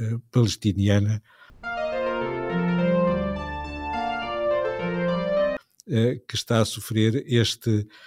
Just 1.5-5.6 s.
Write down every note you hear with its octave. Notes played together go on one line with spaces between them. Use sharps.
A#3 F5
D#5
F4 C5
A#4
C3 A4
F3 A#4
A4
A#4
G3 C5
D2 D5
D2 A5
D3 A5
A#3 F5
A#2 D5
A#2 C5
A4
F3 A#4
C5
G3 D5
C4 D#5